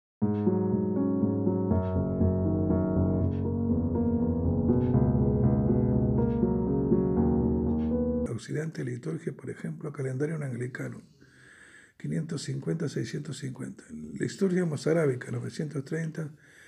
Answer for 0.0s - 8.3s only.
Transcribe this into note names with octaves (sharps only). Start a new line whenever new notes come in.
G#2
F#3
G#2
C#4
G#2
F#3
F#2
F#1
F#2
D#3
F#2
F#1
F#1
A#3
E2
A#3
E2
F#1
B2
C#2
C#2
C#2
B2
C#2
A#3
F#3
C#3
F#3
D#2
D#2
D#2
B3